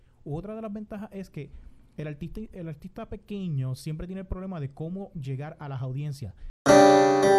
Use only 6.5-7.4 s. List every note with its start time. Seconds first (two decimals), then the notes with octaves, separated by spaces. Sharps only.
6.66 C#3 G3 D4
7.23 G3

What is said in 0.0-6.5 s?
Otra de las ventajas es que el artista, el artista pequeño siempre tiene el problema de cómo llegar a las audiencias.